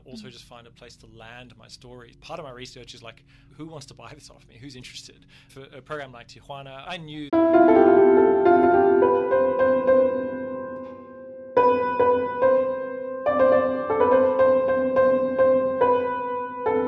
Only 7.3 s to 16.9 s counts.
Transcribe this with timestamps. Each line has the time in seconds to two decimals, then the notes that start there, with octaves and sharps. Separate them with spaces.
7.33 E4
7.53 F4
7.68 A4
7.75 G4
7.86 F4
7.96 G4
8.17 A4
8.45 F4
8.63 F4
8.74 G4
9.02 B4
9.31 C5
9.59 C5
9.87 C5
11.57 B4
11.99 B4
12.42 C5
13.26 D5
13.39 C5
13.52 D5
13.90 A4
14.00 B4
14.11 C5
14.39 C5
14.68 C5
14.96 C5
15.39 C5
15.81 B4
16.66 A4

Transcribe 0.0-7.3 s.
also mm-hmm. just find a place to land my story. Part of my research is like, who wants to buy this off me? Who's interested? For a program like Tijuana, I knew